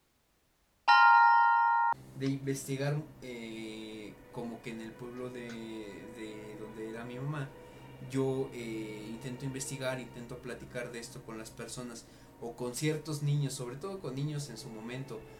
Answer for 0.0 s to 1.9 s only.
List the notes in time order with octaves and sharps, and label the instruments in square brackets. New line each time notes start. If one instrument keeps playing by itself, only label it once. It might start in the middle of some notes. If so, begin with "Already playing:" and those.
[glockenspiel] G#5 A#5 C6 F6 A#6